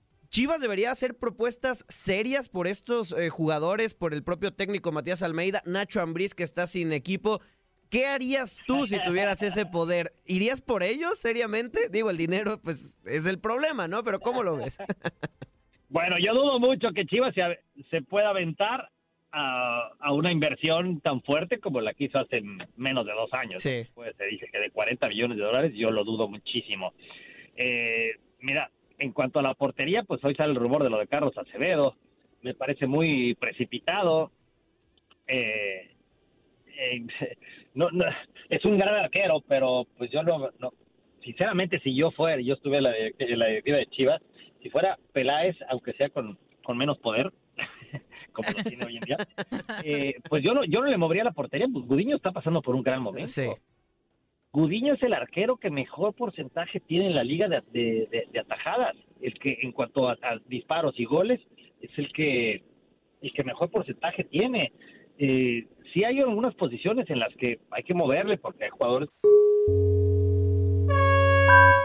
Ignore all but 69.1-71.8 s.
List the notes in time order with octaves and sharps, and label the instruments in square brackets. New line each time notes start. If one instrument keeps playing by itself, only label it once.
[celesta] G#4
[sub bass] F#2
[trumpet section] C#5
[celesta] B5 G6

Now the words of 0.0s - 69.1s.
Chivas debería hacer propuestas serias por estos eh, jugadores, por el propio técnico Matías Almeida, Nacho Ambriz que está sin equipo. ¿Qué harías tú si tuvieras ese poder? ¿Irías por ellos seriamente? Digo, el dinero pues es el problema, ¿no? Pero ¿cómo lo ves? bueno, yo dudo mucho que Chivas se, pueda aventar a, una inversión tan fuerte como la que hizo hace menos de dos años. Sí. Pues se dice que de 40 millones de dólares, yo lo dudo muchísimo. Eh, mira, en cuanto a la portería, pues hoy sale el rumor de lo de Carlos Acevedo. Me parece muy precipitado. Eh, eh, no, no, es un gran arquero, pero pues yo no, no sinceramente, si yo fuera, yo estuve en la, la directiva de Chivas, si fuera Peláez, aunque sea con, con menos poder, como lo tiene hoy en día, eh, pues yo no, yo no le movería la portería, pues Gudiño está pasando por un gran momento. Sí. Gudiño es el arquero que mejor porcentaje tiene en la liga de, atajadas. El que en cuanto a, disparos y goles es el que el que mejor porcentaje tiene. Eh, sí hay algunas posiciones en las que hay que moverle porque hay jugadores